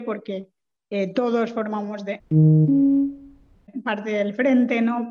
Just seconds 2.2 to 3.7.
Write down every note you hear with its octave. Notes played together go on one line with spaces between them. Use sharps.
D#3
C#4